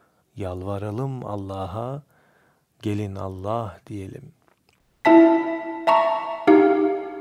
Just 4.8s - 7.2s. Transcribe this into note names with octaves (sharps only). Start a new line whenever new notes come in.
E4 E5 A5 B6
E5 A5 A#5 C#6
D#4 G4 F5